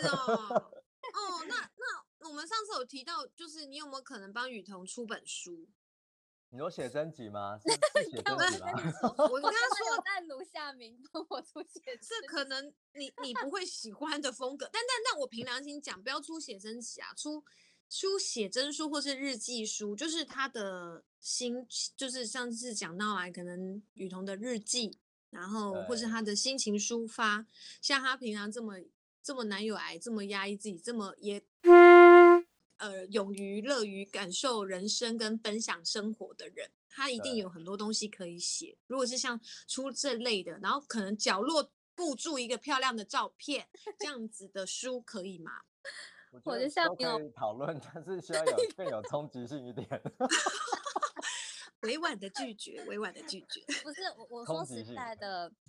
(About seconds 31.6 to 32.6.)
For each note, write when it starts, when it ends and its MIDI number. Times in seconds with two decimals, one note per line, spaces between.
31.66 32.33 65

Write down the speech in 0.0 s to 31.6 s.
哦，哦，那那我们上次有提到，就是你有没有可能帮雨桐出本书？你有写真集吗？是是写真集吗？我跟他说我在录下明帮我出写 真，这可能你你不会喜欢的风格，但但但我凭良心讲，不要出写真集啊，出出写真书或是日记书，就是他的心，就是上次讲到来可能雨桐的日记，然后或是他的心情抒发，像他平常这么这么难有癌，这么压抑自己，这么也